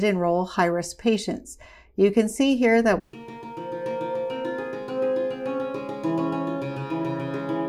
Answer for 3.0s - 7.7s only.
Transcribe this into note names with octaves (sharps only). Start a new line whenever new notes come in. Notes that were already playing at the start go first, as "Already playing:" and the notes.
A#3
A#3
A#3
F3
F3
A#3
F3
A#3
C4
F4
G#4
G#3
C4
G#4
F4
C4
C#4
C#4
G#3
G#3
E3
C#4
C#4
F4
C#3
C#3
E3
C#3
C#3
G#3
E3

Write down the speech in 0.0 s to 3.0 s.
enroll high risk patients. You can see here that